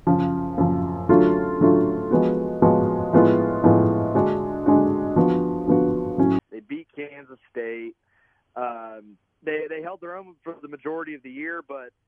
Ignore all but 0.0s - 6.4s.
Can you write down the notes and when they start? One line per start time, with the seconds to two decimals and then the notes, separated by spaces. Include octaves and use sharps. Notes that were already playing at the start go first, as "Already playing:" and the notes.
0.07 F#2 C#3 F3
0.58 F#2 C#3 F3
1.09 D3 F#3 A3 F4
1.60 D3 F#3 A3 F4
2.11 F3 G#3 B3 F#4
2.62 F3 G#3 B3 F#4
3.13 A2 F3 G#3 B3 F4
3.64 A2 F3 G#3 B3 F4
4.14 D3 G#3 D4 F#4
4.66 D3 G#3 D4 F#4
5.16 D3 F3 B3 F#4
5.67 D3 F3 B3 F#4
6.18 A2 F#3 C#4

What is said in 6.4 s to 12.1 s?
They beat Kansas State. Um, they they held their own for the majority of the year, but